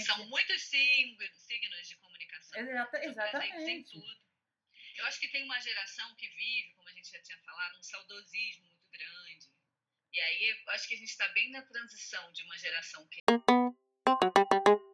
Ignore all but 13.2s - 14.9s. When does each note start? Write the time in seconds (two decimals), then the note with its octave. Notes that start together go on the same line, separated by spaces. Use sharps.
13.28 A#3
13.48 B3
14.07 C4
14.22 F#3
14.36 G3
14.51 G3
14.66 G#3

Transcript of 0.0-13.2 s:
São muitos signos, de comunicação. Exata- exatamente. tudo. Eu acho que tem uma geração que vive, como a gente já tinha falado, um saudosismo muito grande. E aí eu acho que a gente está bem na transição de uma geração que